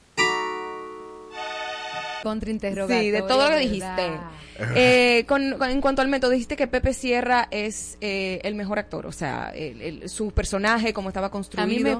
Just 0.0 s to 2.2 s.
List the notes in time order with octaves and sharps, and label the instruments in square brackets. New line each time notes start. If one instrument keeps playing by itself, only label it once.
[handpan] D#4 F#4 A4 [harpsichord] A#5 B5 D6
[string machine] D#5 F#5 A5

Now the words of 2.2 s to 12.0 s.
contrainterrogatorio, Sí, de todo lo que dijiste. Eh, con, con- en cuanto al método, dijiste que Pepe Sierra es eh, el mejor actor, o sea, el- el- su personaje, como estaba A construido.